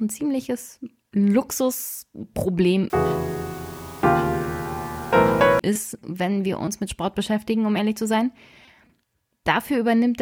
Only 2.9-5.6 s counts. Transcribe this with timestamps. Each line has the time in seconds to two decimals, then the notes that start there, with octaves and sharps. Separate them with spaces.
2.93 F1 E2 C#3 E3 F#4 G#4
4.03 E1 D#2 C#3 F4 G4
5.13 B1 A2 E3 A#4 C5
5.41 B4 C#5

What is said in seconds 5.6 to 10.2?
ist, wenn wir uns mit Sport beschäftigen, um ehrlich zu sein, dafür übernimmt